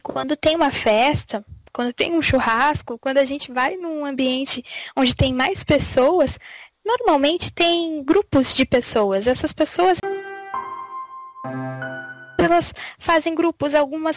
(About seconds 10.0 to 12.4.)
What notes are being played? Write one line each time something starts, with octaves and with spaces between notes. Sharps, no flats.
G4
C6
C3
F#6